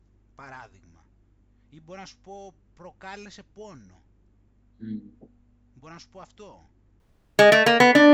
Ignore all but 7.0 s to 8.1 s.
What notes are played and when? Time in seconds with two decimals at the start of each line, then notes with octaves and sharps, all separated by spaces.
7.39 G#3
7.52 A3
7.66 A#3
7.80 B3
7.95 D4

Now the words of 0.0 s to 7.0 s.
παράδειγμα. Ή μπορώ να σου πω προκάλεσε πόνο. Mm. Μπορώ να σου πω αυτό.